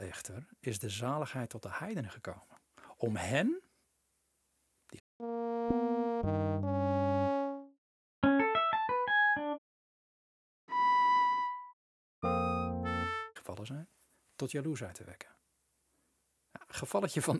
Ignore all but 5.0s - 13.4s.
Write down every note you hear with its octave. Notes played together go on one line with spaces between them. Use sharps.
A#3
B3
G2 D#3
C#4
C#4
A4
E5
A5
B4
G#5
D4
B5
F2 A#3 C4 D#6
A4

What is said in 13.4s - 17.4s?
gevallen zijn, tot jaloersheid te wekken. Gevalletje van